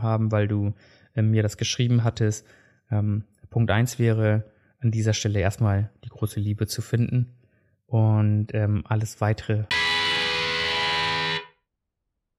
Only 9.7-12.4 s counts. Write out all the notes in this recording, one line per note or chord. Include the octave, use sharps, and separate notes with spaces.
G#4 B4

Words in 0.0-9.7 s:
haben, weil du äh, mir das geschrieben hattest. Ähm, Punkt eins wäre an dieser Stelle erstmal die große Liebe zu finden. Und ähm, alles weitere